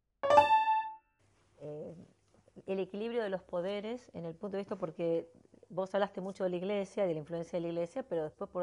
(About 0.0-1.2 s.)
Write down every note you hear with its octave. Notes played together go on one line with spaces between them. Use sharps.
C#5
D5
A5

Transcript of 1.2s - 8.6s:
eh, el equilibrio de los poderes en el punto de vista porque vos hablaste mucho de la iglesia, de la influencia de la iglesia, pero después por